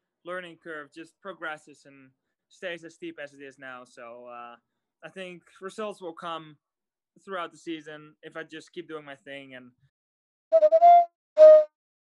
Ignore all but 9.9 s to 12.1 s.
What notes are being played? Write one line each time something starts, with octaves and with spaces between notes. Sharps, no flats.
E5
D#5
E5
F5
D#5